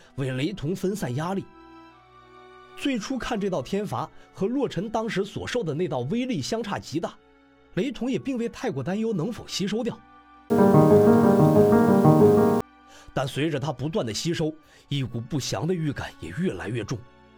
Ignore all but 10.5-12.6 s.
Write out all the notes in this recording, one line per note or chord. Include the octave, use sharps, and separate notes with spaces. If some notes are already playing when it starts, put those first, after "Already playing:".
Already playing: G#2 A#3
G3
D#3
G#2
A#3
G3
D#3
G#2
A#3
G3
D#3
G#2
A#3